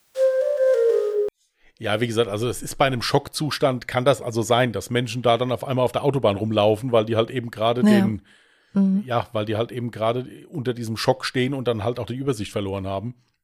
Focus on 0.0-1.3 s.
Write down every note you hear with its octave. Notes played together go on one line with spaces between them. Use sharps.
C5
D5
C5
A#4
G#4